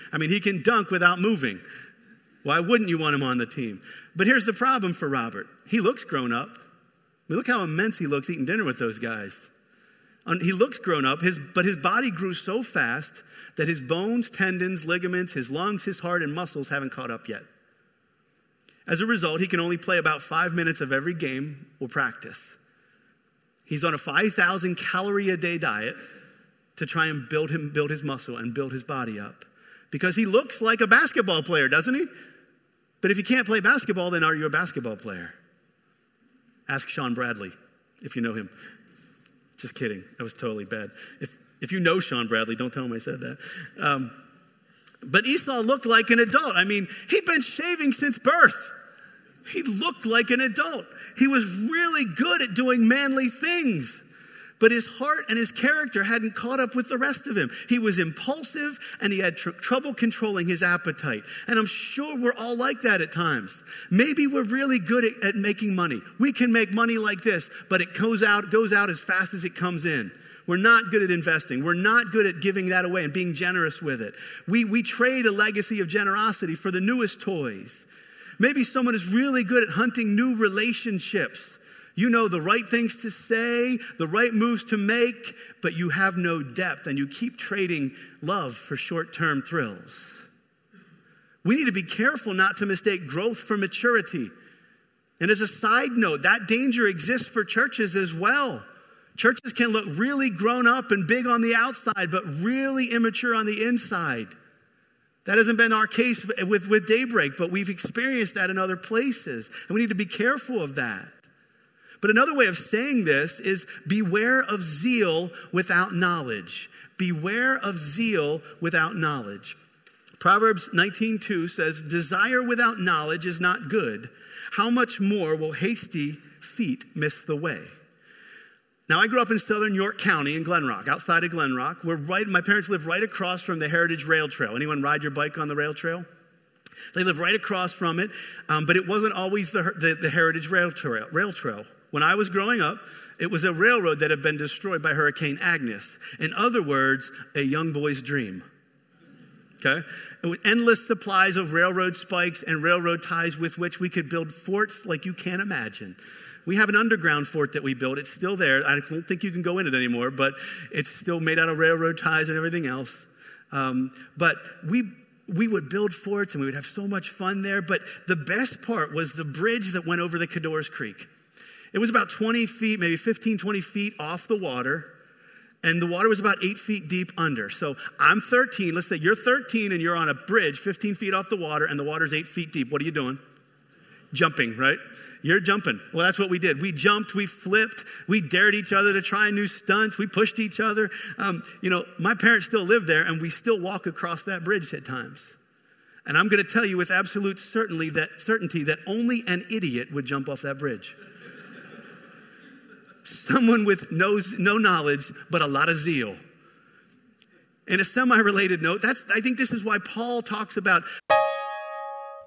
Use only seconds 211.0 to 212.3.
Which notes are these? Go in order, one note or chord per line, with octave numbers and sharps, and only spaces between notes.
C#5 D#5 G#5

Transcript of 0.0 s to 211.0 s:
I mean, he can dunk without moving. Why wouldn't you want him on the team? But here's the problem for Robert he looks grown up. I mean, look how immense he looks eating dinner with those guys. He looks grown up, his, but his body grew so fast that his bones, tendons, ligaments, his lungs, his heart, and muscles haven't caught up yet. As a result, he can only play about five minutes of every game or practice. He's on a 5,000 calorie a day diet to try and build him build his muscle and build his body up because he looks like a basketball player, doesn't he? But if you can't play basketball, then are you a basketball player? Ask Shawn Bradley if you know him. Just kidding. That was totally bad. If if you know Shawn Bradley, don't tell him I said that. Um, but Esau looked like an adult. I mean, he'd been shaving since birth. He looked like an adult. He was really good at doing manly things. But his heart and his character hadn't caught up with the rest of him. He was impulsive and he had tr- trouble controlling his appetite. And I'm sure we're all like that at times. Maybe we're really good at, at making money. We can make money like this, but it goes out, goes out as fast as it comes in. We're not good at investing. We're not good at giving that away and being generous with it. We, we trade a legacy of generosity for the newest toys. Maybe someone is really good at hunting new relationships. You know the right things to say, the right moves to make, but you have no depth and you keep trading love for short term thrills. We need to be careful not to mistake growth for maturity. And as a side note, that danger exists for churches as well. Churches can look really grown up and big on the outside, but really immature on the inside. That hasn't been our case with, with Daybreak, but we've experienced that in other places. And we need to be careful of that. But another way of saying this is beware of zeal without knowledge. Beware of zeal without knowledge. Proverbs 19:2 says, "Desire without knowledge is not good. How much more will hasty feet miss the way?" Now, I grew up in southern York County in Glen Rock, outside of Glen Rock. We're right, my parents live right across from the Heritage Rail Trail. Anyone ride your bike on the rail trail? They live right across from it, um, but it wasn't always the, the, the Heritage Rail Trail, rail trail. When I was growing up, it was a railroad that had been destroyed by Hurricane Agnes. In other words, a young boy's dream. Okay? with endless supplies of railroad spikes and railroad ties with which we could build forts like you can't imagine. We have an underground fort that we built. It's still there. I don't think you can go in it anymore, but it's still made out of railroad ties and everything else. Um, but we we would build forts and we would have so much fun there. But the best part was the bridge that went over the Codorus Creek. It was about 20 feet, maybe 15, 20 feet off the water. And the water was about eight feet deep under. So I'm 13. Let's say you're 13 and you're on a bridge 15 feet off the water and the water's eight feet deep. What are you doing? Jumping, right? You're jumping. Well, that's what we did. We jumped, we flipped, we dared each other to try new stunts, we pushed each other. Um, you know, my parents still live there, and we still walk across that bridge at times. And I'm going to tell you with absolute certainty that, certainty that only an idiot would jump off that bridge. Someone with no, no knowledge, but a lot of zeal. In a semi-related note, that's I think this is why Paul talks about